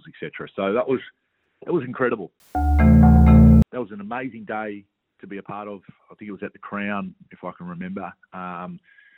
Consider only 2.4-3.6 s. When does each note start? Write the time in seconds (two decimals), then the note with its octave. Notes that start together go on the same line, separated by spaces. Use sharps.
2.55 D2
2.79 C3 E3 A3
3.03 D2
3.27 C3 E3 A3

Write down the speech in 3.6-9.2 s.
That was an amazing day to be a part of. I think it was at the Crown, if I can remember, um,